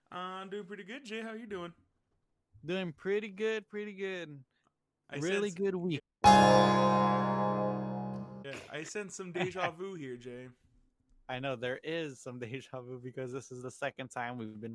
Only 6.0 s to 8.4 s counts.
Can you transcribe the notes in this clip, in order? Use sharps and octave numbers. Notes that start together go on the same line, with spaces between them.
C2 G#2 F4 F5 G#5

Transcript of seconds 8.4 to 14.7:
Yeah, I sense some deja vu here, Jay. I know there is some deja vu because this is the second time we've been